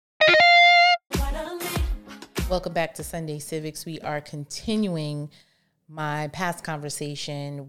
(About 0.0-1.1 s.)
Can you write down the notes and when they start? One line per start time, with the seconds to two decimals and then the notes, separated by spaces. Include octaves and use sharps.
0.21 D#5
0.27 F4
0.34 D#5
0.40 F5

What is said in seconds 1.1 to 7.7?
part of me? Welcome back to Sunday Civics. We are continuing my past conversation